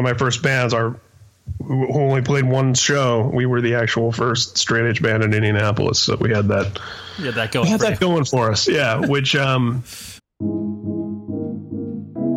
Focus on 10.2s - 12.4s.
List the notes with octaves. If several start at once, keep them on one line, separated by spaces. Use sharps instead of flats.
G#2 E3 G#3
G#2 E3 G#3
G#2 D#3 A#3
G#2 D#3 A#3
C#3 G#3 B3 E4